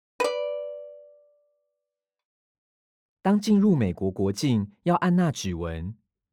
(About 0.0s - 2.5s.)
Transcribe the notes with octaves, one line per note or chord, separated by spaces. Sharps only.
B4 D5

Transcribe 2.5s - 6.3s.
当进入美国国境，要按捺指纹；